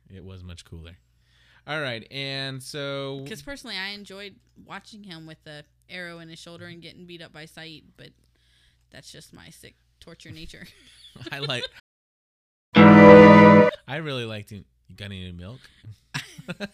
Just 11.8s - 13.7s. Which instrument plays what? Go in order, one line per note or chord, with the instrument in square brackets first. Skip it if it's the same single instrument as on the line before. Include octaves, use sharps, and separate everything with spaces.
[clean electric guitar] G#2 E3 [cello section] D#4 B4 D5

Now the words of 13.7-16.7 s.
I really liked him. You got any milk?